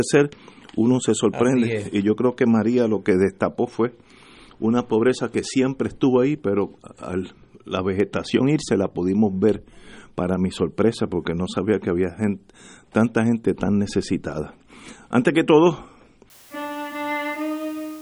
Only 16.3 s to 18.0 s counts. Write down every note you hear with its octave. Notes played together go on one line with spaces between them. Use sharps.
D4
D4
D#4